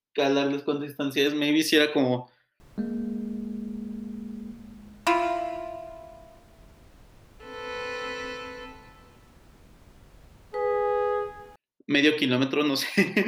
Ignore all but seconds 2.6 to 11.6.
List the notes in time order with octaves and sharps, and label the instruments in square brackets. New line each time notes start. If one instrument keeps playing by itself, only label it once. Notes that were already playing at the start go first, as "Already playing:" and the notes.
[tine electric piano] G#3 A#3
[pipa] E4 F4
[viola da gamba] C4 A4 B4
[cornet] G#4 [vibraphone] B4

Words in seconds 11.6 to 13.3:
medio kilómetro, no sé,